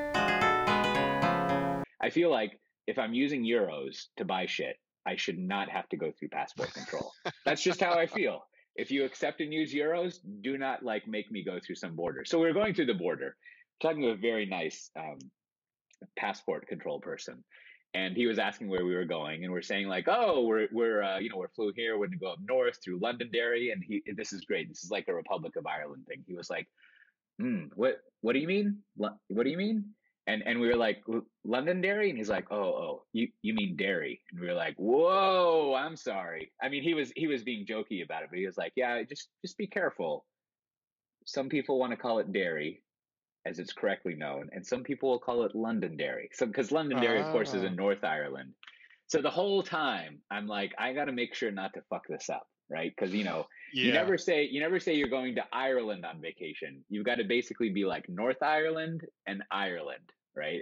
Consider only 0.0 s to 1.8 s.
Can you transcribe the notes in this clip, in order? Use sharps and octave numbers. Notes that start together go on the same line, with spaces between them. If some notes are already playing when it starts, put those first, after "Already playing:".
Already playing: D4
F3 G#3 F#4
G#4
B2 A4
G#3 B3 B4
B4
C#3 C#5
F3 A3
C#3